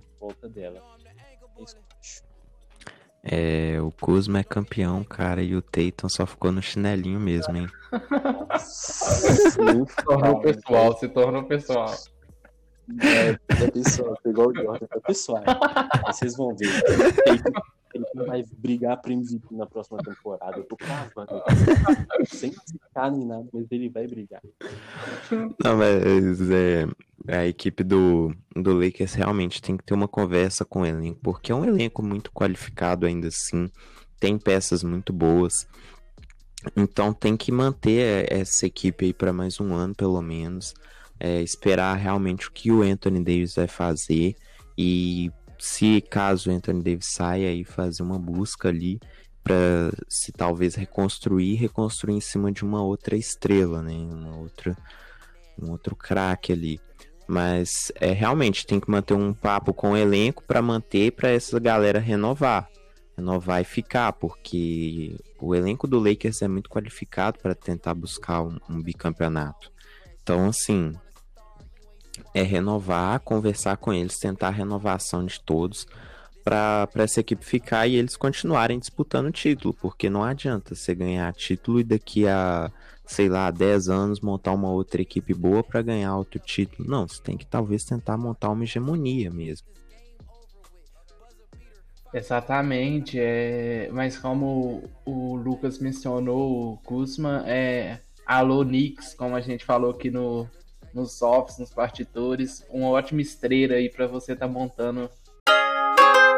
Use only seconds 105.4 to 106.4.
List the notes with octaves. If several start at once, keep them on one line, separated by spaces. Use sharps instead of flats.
C#4 G#4 D#5
C4 F4 G#4 C#5
C5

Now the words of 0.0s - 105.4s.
volta dela. É isso que eu acho. É, o Kuzma é campeão, cara, e o Tatum só ficou no chinelinho mesmo, hein? se tornou pessoal, se tornou pessoal. É, é pessoal, igual o Jordan, é pessoal. Vocês vão ver. Ele, ele vai brigar para MVP na próxima temporada. Eu tô cravando. Sem ficar nem nada, mas ele vai brigar. Não, mas é, a equipe do, do Lakers realmente tem que ter uma conversa com o elenco, porque é um elenco muito qualificado ainda assim. Tem peças muito boas. Então tem que manter essa equipe aí para mais um ano, pelo menos é, esperar realmente o que o Anthony Davis vai fazer e se caso o Anthony Davis saia e fazer uma busca ali para se talvez reconstruir, reconstruir em cima de uma outra estrela, né? Uma outra, um outro craque ali. Mas é realmente tem que manter um papo com o elenco para manter para essa galera renovar, renovar e ficar, porque o elenco do Lakers é muito qualificado para tentar buscar um, um bicampeonato. Então, assim, é renovar, conversar com eles, tentar a renovação de todos para essa equipe ficar e eles continuarem disputando o título, porque não adianta você ganhar título e daqui a, sei lá, 10 anos montar uma outra equipe boa para ganhar outro título. Não, você tem que talvez tentar montar uma hegemonia mesmo. Exatamente, é, mas como o Lucas mencionou, o Kuzma é alô Knicks, como a gente falou aqui no, nos softs, nos partitores, uma ótima estrela aí para você estar tá montando